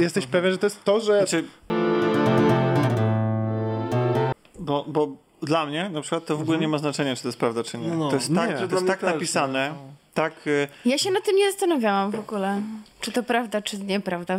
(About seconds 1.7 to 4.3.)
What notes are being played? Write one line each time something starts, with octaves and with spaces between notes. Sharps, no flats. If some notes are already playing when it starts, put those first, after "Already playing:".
Already playing: E3 F3 A3 D4 A4
E3
D3
C3
D3
C3
D3
C3
B2
A2
C4 F4 A4
B2
C3